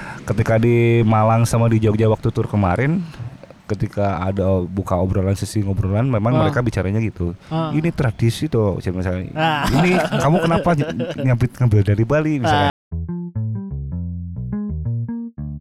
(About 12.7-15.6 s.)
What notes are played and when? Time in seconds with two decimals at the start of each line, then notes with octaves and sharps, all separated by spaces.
12.92 E2
13.09 F3
13.36 A2
13.55 G3
13.71 C#2
13.92 F2
14.36 B1
14.53 G#3
14.69 D#2
14.85 A#2
15.09 A#3
15.38 D2